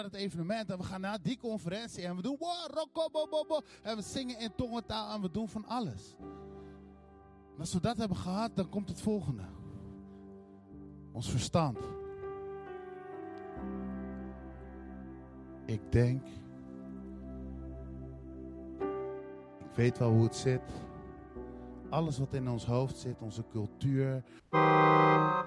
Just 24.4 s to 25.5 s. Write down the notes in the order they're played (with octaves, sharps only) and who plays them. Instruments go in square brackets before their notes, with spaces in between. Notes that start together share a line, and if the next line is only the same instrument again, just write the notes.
[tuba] D#3 [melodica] F#3 C5 D#6 [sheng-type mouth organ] G4 B4 C6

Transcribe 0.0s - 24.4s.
het evenement. En we gaan naar die conferentie. En we doen En we zingen in tongentaal. En we doen van alles. En als we dat hebben gehad, dan komt het volgende. Ons verstand. Ik denk. Ik weet wel hoe het zit. Alles wat in ons hoofd zit, onze cultuur,